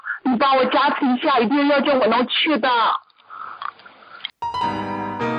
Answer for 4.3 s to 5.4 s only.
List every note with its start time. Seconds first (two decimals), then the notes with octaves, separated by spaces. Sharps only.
4.42 A#5
4.54 B5
4.61 G#1 G#2 G3 B3 A#5
5.20 B2 A#3 D#4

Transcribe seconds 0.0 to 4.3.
你帮我加持一下，一定要叫我能去的。